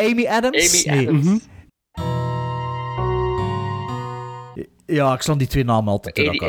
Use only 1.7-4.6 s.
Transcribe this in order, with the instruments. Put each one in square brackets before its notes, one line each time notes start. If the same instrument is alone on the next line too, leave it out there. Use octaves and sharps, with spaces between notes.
[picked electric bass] F2 E3 [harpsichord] B2 E4 [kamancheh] A#5 C6
[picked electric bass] B1 [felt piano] F#4
[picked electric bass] G#2 F#3 [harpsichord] C#3
[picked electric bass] B2 [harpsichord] B3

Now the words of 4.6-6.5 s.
Ja, ik sla die twee namen altijd Amy, elkaar.